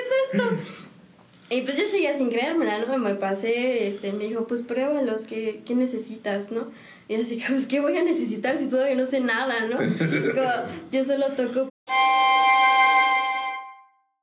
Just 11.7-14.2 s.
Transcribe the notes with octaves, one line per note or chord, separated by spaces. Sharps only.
G5 C6